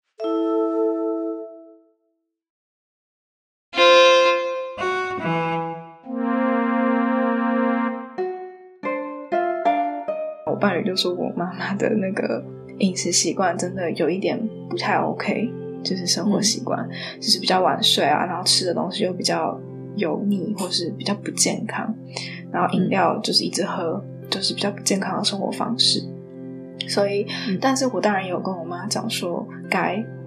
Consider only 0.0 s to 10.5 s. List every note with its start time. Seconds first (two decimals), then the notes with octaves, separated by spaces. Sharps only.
0.20 E4 A4 E5
3.74 F4 C5
4.78 F#4
5.20 E3
6.05 A#3 C4
8.18 F#4
8.83 D4 C5
9.32 F4 E5 F5
9.65 D4 F5 A#5
10.08 D#5